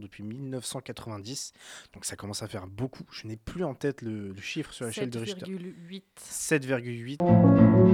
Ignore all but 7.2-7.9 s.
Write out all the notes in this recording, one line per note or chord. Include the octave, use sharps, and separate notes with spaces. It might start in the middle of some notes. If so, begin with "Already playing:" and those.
Already playing: F3
A2
C#4
A2
F#3